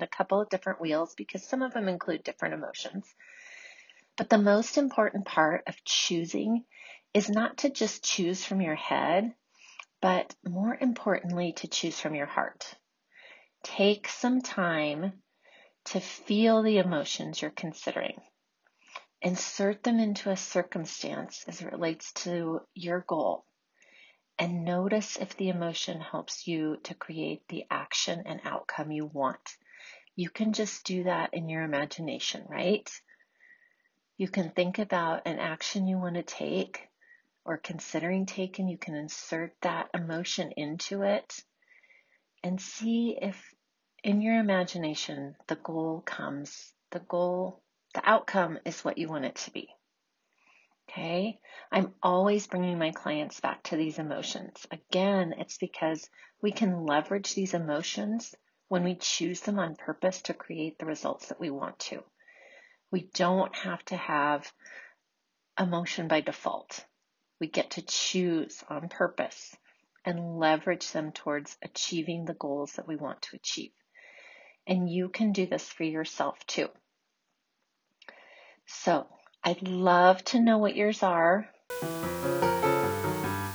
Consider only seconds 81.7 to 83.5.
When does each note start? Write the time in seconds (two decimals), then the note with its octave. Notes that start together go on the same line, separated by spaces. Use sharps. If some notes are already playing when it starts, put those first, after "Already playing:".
Already playing: B4
81.82 E3
82.03 F2
82.23 C#3 F3
82.42 F2 A#4
82.63 C#3 F3 A4
82.83 G2
83.04 D#3 F#3
83.24 G2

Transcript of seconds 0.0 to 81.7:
a couple of different wheels because some of them include different emotions. But the most important part of choosing is not to just choose from your head, but more importantly, to choose from your heart. Take some time to feel the emotions you're considering. Insert them into a circumstance as it relates to your goal and notice if the emotion helps you to create the action and outcome you want. You can just do that in your imagination, right? You can think about an action you want to take or considering taking. You can insert that emotion into it and see if in your imagination the goal comes, the goal, the outcome is what you want it to be. Okay. I'm always bringing my clients back to these emotions. Again, it's because we can leverage these emotions when we choose them on purpose to create the results that we want to. We don't have to have emotion by default. We get to choose on purpose and leverage them towards achieving the goals that we want to achieve. And you can do this for yourself too. So I'd love to know what yours are.